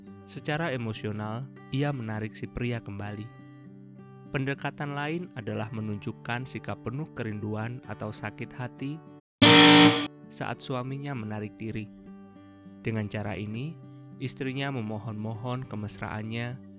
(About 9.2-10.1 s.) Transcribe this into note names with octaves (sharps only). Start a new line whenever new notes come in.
D4 A#4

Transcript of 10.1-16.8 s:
saat suaminya menarik diri. Dengan cara ini, istrinya memohon-mohon kemesraannya